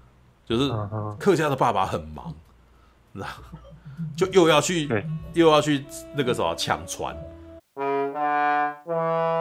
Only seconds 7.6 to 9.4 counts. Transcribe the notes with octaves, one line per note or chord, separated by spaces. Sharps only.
C#3
D3
E3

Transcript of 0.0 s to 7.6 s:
就是客家的爸爸很忙，知道？就又要去又要去那个什么抢船，